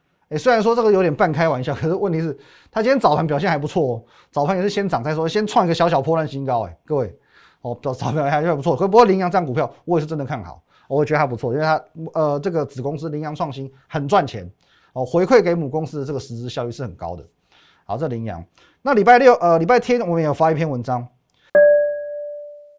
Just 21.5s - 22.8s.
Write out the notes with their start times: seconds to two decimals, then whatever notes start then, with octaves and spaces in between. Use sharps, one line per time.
21.55 D5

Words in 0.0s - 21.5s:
哎，虽然说这个有点半开玩笑，可是问题是，它今天早盘表现还不错哦。早盘也是先涨再说，先创一个小小破烂新高。哎，各位，哦，早早盘还还不错。可不过羚羊这样股票，我也是真的看好，我觉得它不错，因为它呃这个子公司羚羊创新很赚钱哦，回馈给母公司的这个实质效益是很高的。好，这羚羊。那礼拜六，呃，礼拜天我们有发一篇文章，